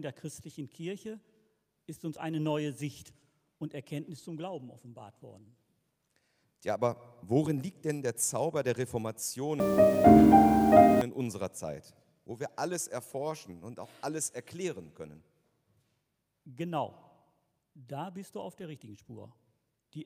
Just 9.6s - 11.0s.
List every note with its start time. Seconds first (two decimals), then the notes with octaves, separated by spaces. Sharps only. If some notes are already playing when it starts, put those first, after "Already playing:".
Already playing: C2 C3 D#3 D5
9.78 D#5
10.04 D2 C3 D#3 F5
10.32 G5
10.72 D#5
10.76 F5